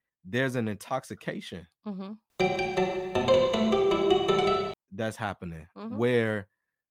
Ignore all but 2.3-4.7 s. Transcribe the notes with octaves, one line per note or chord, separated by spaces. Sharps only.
F#3 G5
G5
F#3 A5
B2 A5
C5
B4
A3 B4
G4
G3 E4
F#4
G3 A4
F#5
E5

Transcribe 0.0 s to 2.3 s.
there's an intoxication hmm